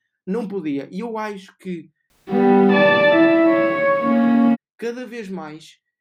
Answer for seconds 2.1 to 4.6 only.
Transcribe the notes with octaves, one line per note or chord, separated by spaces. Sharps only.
G3 B3
D5 A5
E4 E5
C#5
A#3 C#4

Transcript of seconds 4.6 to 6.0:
cada vez mais